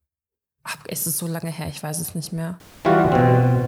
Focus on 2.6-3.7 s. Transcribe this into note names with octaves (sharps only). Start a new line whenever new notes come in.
E3 G3 F4 F#4
B2 C4